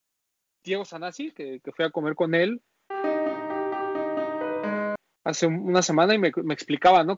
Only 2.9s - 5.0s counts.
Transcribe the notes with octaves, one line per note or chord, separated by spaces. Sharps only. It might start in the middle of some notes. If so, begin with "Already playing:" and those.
Already playing: G4
D#4
D#4
G4
G4
D#4
D#4
B4
G#3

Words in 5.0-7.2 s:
hace un- una semana y me, me explicaba, ¿no?